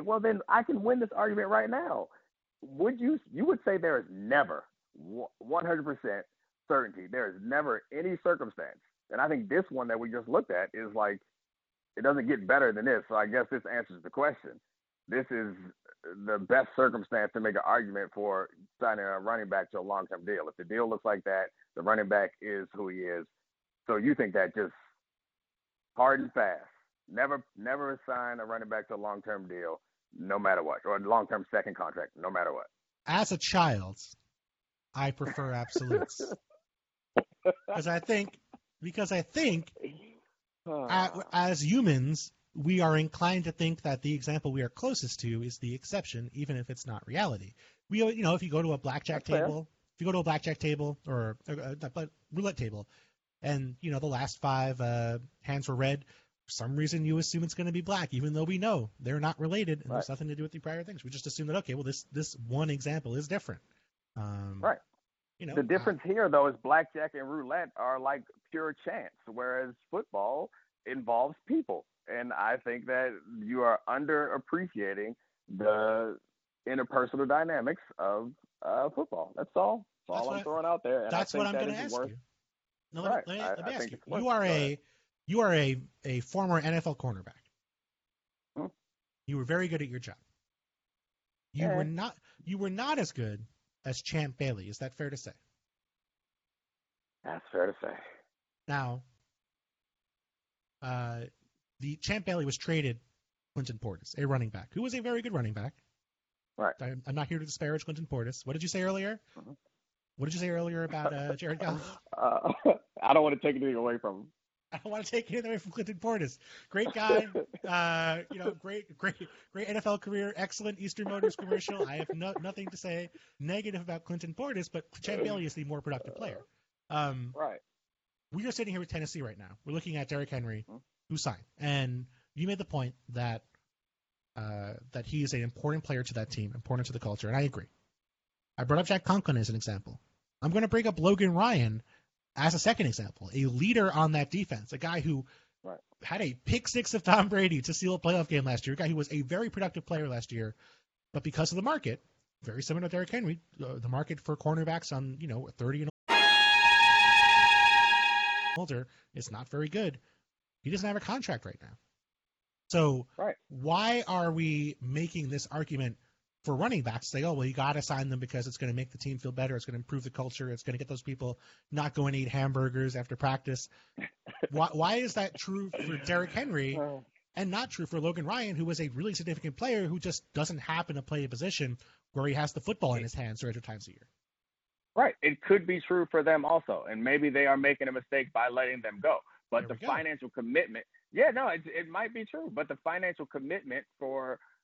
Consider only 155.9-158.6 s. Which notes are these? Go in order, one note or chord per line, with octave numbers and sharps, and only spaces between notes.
G#5 A#5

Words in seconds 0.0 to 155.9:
Well, then I can win this argument right now. Would you? You would say there is never one hundred percent certainty. There is never any circumstance, and I think this one that we just looked at is like it doesn't get better than this. So I guess this answers the question. This is the best circumstance to make an argument for signing a running back to a long-term deal. If the deal looks like that, the running back is who he is. So you think that just hard and fast. Never, never sign a running back to a long-term deal, no matter what, or a long-term second contract, no matter what. As a child, I prefer absolutes because I think because I think as humans we are inclined to think that the example we are closest to is the exception, even if it's not reality. We, you know, if you go to a blackjack That's fair. table, if you go to a blackjack table or a, a, roulette table, and you know the last five uh, hands were red, for some reason you assume it's going to be black, even though we know they're not related and there's nothing to do with the prior things. We just assume that okay, well this this one example is different. Um, Right. You know, the uh, difference here, though, is blackjack and roulette are like pure chance, whereas football involves people. And I think that you are underappreciating the interpersonal dynamics of uh, football. That's all. That's all I'm I- throwing out there. And I That's think what I'm that going to ask worth- you. No, Right. let me, I- let me I ask think you. worth You are a you are a a former NFL cornerback. Hmm. You were very good at your job. You were not you were not as good as Champ Bailey. Is that fair to say? That's fair to say. Now, uh, the Champ Bailey was traded Clinton Portis, a running back who was a very good running back. Right. I'm, I'm not here to disparage Clinton Portis. What did you say earlier? Mhm. What did you say earlier about uh, Jared Goff? Uh, I don't want to take anything away from him. I don't want to take anything away from Clinton Portis. Great guy, uh, you know, great, great, great NFL career, excellent Eastern Motors commercial. I have no, nothing to say negative about Clinton Portis, but Champ Bailey is the more productive player. Um, Right. we are sitting here with Tennessee right now. We're looking at Derrick Henry, Mhm. Who signed, and you made the point that uh, that he is an important player to that team, important to the culture, and I agree. I brought up Jack Conklin as an example. I'm going to bring up Logan Ryan as a second example, a leader on that defense, a guy who Right. had a pick six of Tom Brady to seal a playoff game last year, a guy who was a very productive player last year, but because of the market, very similar to Derrick Henry, uh, the market for cornerbacks on you know 30 and